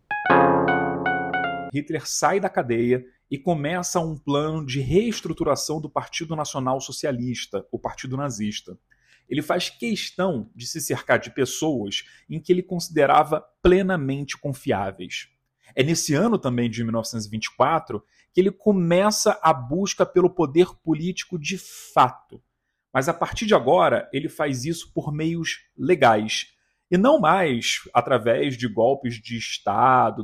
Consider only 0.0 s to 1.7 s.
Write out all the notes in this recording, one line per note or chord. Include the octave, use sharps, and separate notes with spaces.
G#5
F#5
F2 C#3 F3 G#5
F#5
F#5
F#5
F5